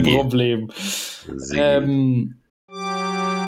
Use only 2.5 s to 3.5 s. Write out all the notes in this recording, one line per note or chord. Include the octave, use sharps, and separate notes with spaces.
F#3 G4 D6